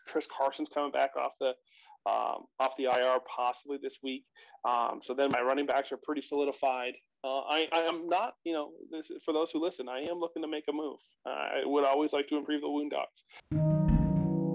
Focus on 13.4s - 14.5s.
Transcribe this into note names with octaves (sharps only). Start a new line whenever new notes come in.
D#3 D#4
F#3
E3 C#4
F#3
E3